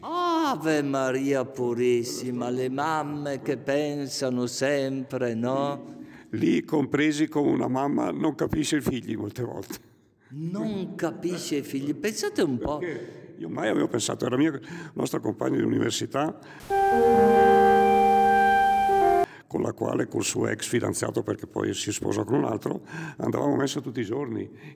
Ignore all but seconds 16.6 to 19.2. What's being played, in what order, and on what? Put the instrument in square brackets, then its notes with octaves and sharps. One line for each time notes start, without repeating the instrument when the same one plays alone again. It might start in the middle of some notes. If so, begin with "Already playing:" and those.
[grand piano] G4 [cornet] G5
[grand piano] A#3
[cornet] G5
[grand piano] A#3
G#3
[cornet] G5
[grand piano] G4
G4
F4